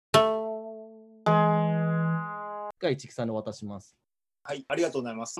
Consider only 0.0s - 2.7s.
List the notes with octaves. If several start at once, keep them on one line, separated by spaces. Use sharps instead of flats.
A3
E3 G#3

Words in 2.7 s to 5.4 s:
が一木さんに渡します。はい、ありがとうございます。